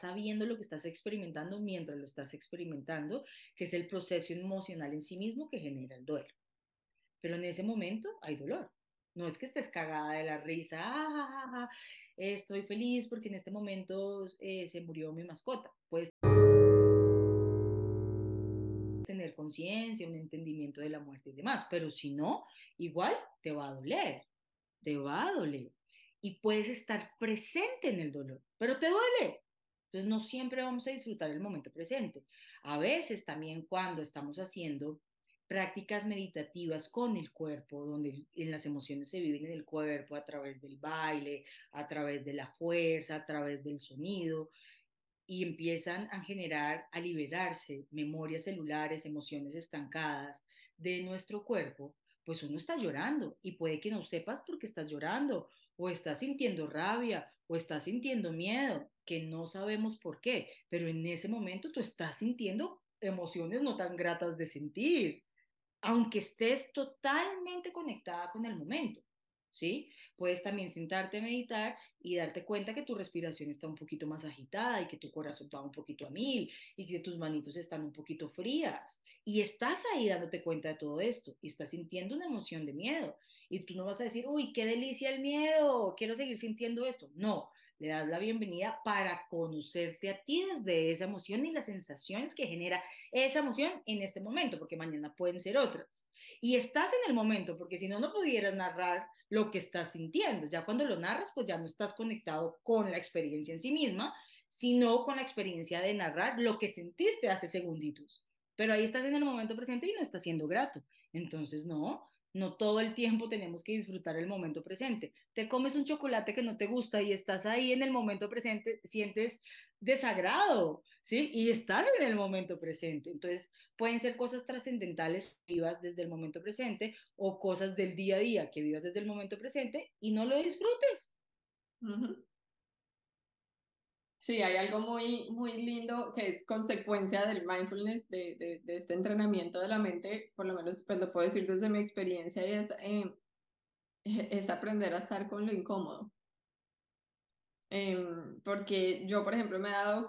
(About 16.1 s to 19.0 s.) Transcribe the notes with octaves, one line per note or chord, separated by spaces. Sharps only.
B1 G#2 D5 D#5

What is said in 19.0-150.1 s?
tener conciencia, un entendimiento de la muerte y demás, pero si no, igual te va a doler te va a doler y puedes estar presente en el dolor, pero te duele. Entonces no siempre vamos a disfrutar el momento presente. A veces también cuando estamos haciendo prácticas meditativas con el cuerpo, donde en las emociones se viven en el cuerpo a través del baile, a través de la fuerza, a través del sonido, y empiezan a generar, a liberarse memorias celulares, emociones estancadas de nuestro cuerpo, pues uno está llorando y puede que no sepas por qué estás llorando o estás sintiendo rabia o estás sintiendo miedo, que no sabemos por qué, pero en ese momento tú estás sintiendo emociones no tan gratas de sentir, aunque estés totalmente conectada con el momento. ¿sí? Puedes también sentarte a meditar y darte cuenta que tu respiración está un poquito más agitada y que tu corazón está un poquito a mil y que tus manitos están un poquito frías. Y estás ahí dándote cuenta de todo esto y estás sintiendo una emoción de miedo. Y tú no vas a decir, uy, qué delicia el miedo, quiero seguir sintiendo esto. No, le das la bienvenida para conocerte a ti desde esa emoción y las sensaciones que genera esa emoción en este momento, porque mañana pueden ser otras. Y estás en el momento, porque si no, no pudieras narrar lo que estás sintiendo. Ya cuando lo narras, pues ya no estás conectado con la experiencia en sí misma, sino con la experiencia de narrar lo que sentiste hace segunditos. Pero ahí estás en el momento presente y no está siendo grato. Entonces, no, no todo el tiempo tenemos que disfrutar el momento presente. Te comes un chocolate que no te gusta y estás ahí en el momento presente, sientes desagrado, ¿sí? Y estás en el momento presente. Entonces, pueden ser cosas trascendentales que vivas desde el momento presente o cosas del día a día que vivas desde el momento presente y no lo disfrutes. Sí, hay algo muy, muy lindo que es consecuencia del mindfulness, de, de, de, este entrenamiento de la mente, por lo menos pues lo puedo decir desde mi experiencia, y es, eh, es aprender a estar con lo incómodo. Em, porque yo, por ejemplo, me he dado